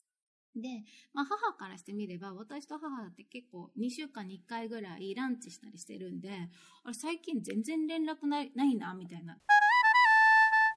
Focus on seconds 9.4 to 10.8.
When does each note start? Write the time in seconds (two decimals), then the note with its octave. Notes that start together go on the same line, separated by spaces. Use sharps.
9.49 G#5
9.61 G#5
9.72 B5
9.83 A5
9.94 B5
10.06 A5
10.52 A5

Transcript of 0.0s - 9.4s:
で、まあ母からしてみれば、私と母って結構2週間に1回ぐらいランチしたりしてるんで、あれ最近全然連絡ないないな、みたいな。